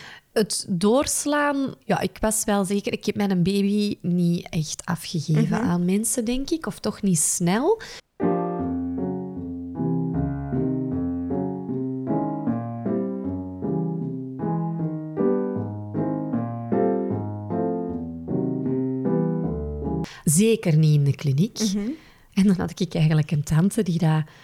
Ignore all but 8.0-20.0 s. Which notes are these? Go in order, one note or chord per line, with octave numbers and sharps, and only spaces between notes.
F3 A#3 D4 G4
F2
C#3 F#3
F2
C3 E3
C#2
C3 D#3
F2
C#3 F#3
C3
D#3 G#3 C#4 E4
A#2
G3 C4 E4
F#2
C#3 E3 G3
C3
E3 G#3
D#3
G3 B3 D4 G4
G#2
D#3 G#3 C4 E4
A#2
G3 C4 F4 A4
G#2
F3 A3 C4 E4
E2
C3 D#3 F#3
C3
E3 G3 B3
D2
C#3 E3 G3